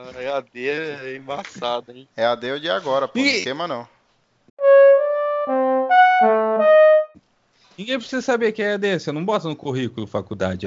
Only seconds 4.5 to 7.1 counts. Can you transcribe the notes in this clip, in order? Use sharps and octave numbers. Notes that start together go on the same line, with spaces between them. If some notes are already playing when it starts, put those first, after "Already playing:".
C#5
D5
C4
F#5
A3
D#5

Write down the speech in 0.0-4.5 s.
EAD é embaçado, hein? É AD o de agora, pô. Não E- queima não.